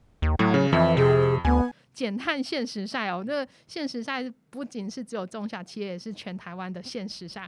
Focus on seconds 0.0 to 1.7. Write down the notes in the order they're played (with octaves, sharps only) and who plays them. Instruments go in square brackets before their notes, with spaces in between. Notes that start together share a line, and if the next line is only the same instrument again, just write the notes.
[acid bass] D#2
[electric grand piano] A2 [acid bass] F#3
[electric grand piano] C#3
[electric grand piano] F2 [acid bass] E3 [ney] E5
[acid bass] C3 [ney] G#4
[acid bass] D2 [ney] B3 [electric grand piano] G#5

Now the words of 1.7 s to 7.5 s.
减碳现实赛哦。这现实赛不仅是只有中小企业，也是全台湾的现实赛。